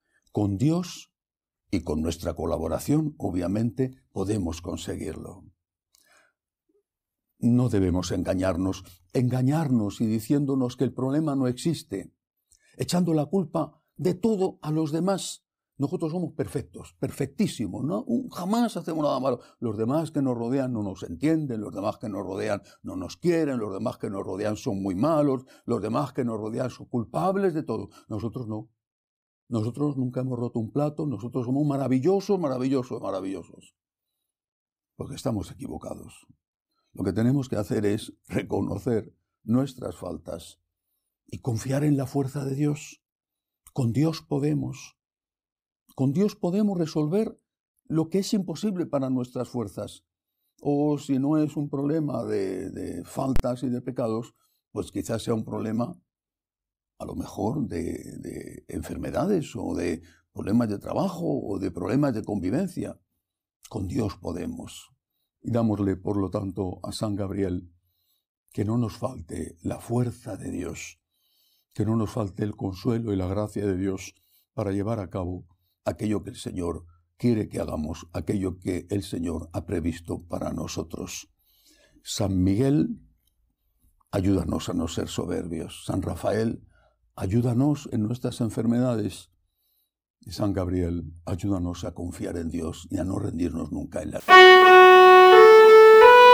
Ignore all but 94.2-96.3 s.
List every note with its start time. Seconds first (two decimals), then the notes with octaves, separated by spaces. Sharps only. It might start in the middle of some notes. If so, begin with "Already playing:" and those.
94.29 F#4
94.63 F#4
95.32 A4
95.66 A4
96.01 B4